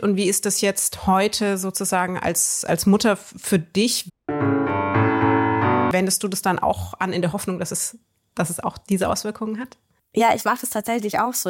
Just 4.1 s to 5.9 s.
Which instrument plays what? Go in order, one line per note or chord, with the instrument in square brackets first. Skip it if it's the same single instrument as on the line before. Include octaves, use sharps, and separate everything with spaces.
[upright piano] D3
A2 C#3
G2
F#2 A2
F#2 A2
G2 B2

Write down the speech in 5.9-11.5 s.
Wendest du das dann auch an in der Hoffnung, dass es, dass es auch diese Auswirkungen hat? Ja, ich mache das tatsächlich auch so.